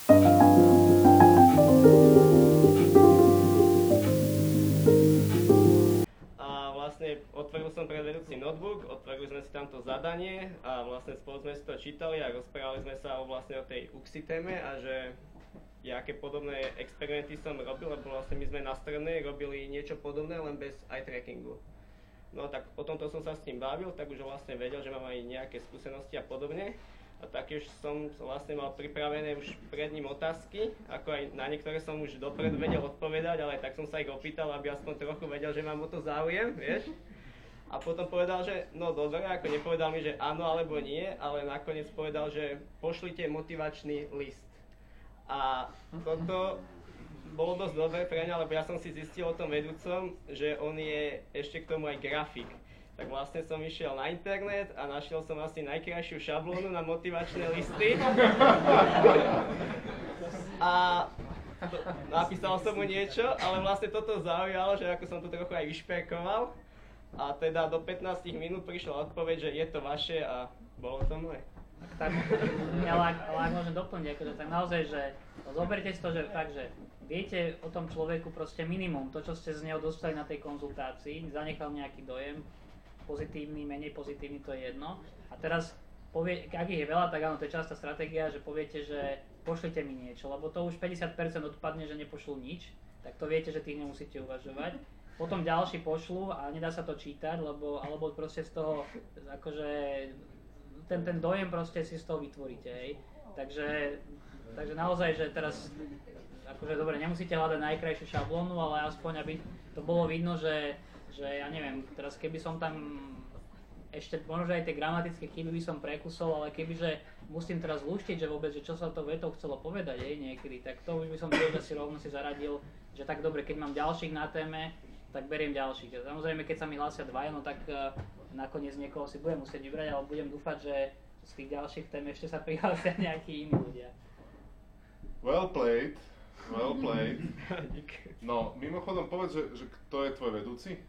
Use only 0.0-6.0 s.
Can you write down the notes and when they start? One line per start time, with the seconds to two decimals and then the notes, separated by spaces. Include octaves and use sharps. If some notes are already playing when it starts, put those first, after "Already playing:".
0.09 G2 D#5
0.25 F3 F5
0.40 G2 G#5
0.57 F3
0.73 G2
0.89 F3
1.05 G2 G5
1.20 F3 G#5
1.36 F2 G5
1.52 D#3
1.57 D5
1.68 F2 C5
1.84 D#3 A#4
1.92 G4
1.99 F2 G#4
2.16 D#3 G4
2.31 F2 F4
2.47 D#3
2.63 G2 G4
2.79 F3
2.95 G2 G4
3.03 F4
3.11 F3
3.18 F4
3.27 G2
3.43 F3
3.54 F4
3.59 G2 G4
3.75 F3
3.90 G#2 D5
4.06 D#3 C5
4.22 G#2
4.38 D#3
4.54 G#2
4.70 D#3
4.86 G#2 A#4
5.01 D#3
5.18 G#2
5.34 F3
5.49 G#2 G4
5.65 F3